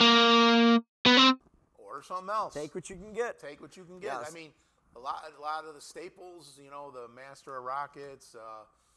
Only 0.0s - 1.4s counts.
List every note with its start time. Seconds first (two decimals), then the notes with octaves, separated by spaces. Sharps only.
0.01 A#3
1.06 B3
1.17 C4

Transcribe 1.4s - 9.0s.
order something else. take what you can get. take what you can get. Yes. I mean, a lot, a lot of the staples, you know, the Master of Rockets, uh,